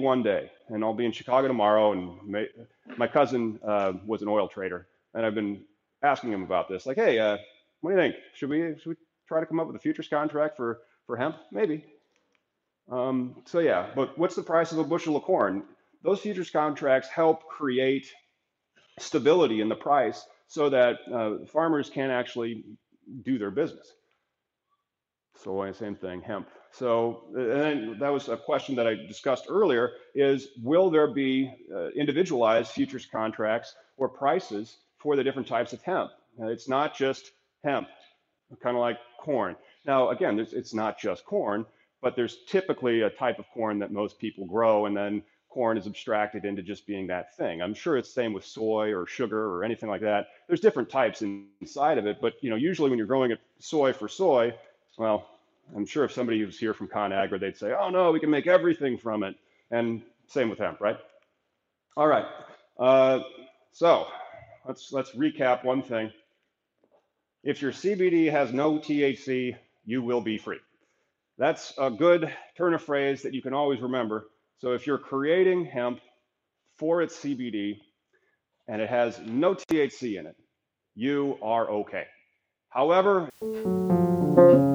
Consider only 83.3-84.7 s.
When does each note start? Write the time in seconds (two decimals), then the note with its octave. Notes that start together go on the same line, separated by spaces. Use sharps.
83.41 A3
83.65 F#3
83.90 F3
84.21 D3
84.37 C#3 F3
84.53 C#3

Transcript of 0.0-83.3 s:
one day, and I'll be in Chicago tomorrow. And may, my cousin uh, was an oil trader, and I've been asking him about this. Like, hey, uh, what do you think? Should we should we try to come up with a futures contract for for hemp? Maybe. Um, so yeah, but what's the price of a bushel of corn? those futures contracts help create stability in the price so that uh, farmers can actually do their business. So same thing, hemp. So and that was a question that I discussed earlier is will there be uh, individualized futures contracts or prices for the different types of hemp? It's not just hemp, kind of like corn. Now, again, it's not just corn, but there's typically a type of corn that most people grow, and then corn is abstracted into just being that thing. I'm sure it's the same with soy or sugar or anything like that. There's different types inside of it, but you know, usually when you're growing it soy for soy, well, I'm sure if somebody was here from ConAgra, they'd say, "Oh no, we can make everything from it." And same with hemp, right? All right. Uh, so let's let's recap one thing. If your CBD has no THC, you will be free. That's a good turn of phrase that you can always remember so if you're creating hemp for its CBD and it has no THC in it, you are okay. However,